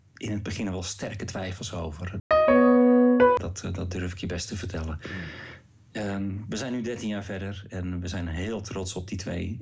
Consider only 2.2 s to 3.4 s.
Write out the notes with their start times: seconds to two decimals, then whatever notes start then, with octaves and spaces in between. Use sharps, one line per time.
2.31 D#5
2.48 B3 C#5
3.20 B4